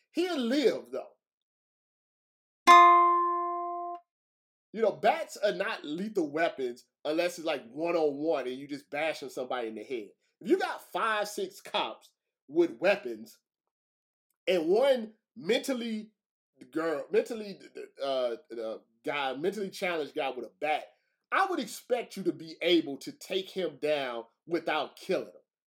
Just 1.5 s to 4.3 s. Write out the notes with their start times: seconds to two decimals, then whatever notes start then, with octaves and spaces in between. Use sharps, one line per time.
2.67 F4 D#6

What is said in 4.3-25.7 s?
You know, bats are not lethal weapons unless it's like one on one and you just bashing somebody in the head. If you got five, six cops with weapons and one mentally girl, mentally uh, guy, mentally challenged guy with a bat, I would expect you to be able to take him down without killing him,